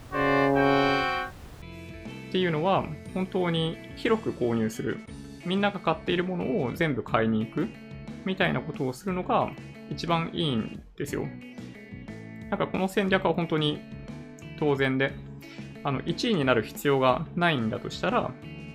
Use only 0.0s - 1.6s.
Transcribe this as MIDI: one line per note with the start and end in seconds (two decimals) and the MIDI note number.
0.13 1.02 49
0.13 0.47 66
0.13 0.47 72
0.13 0.47 74
0.54 1.24 60
0.54 1.24 66
0.54 1.24 79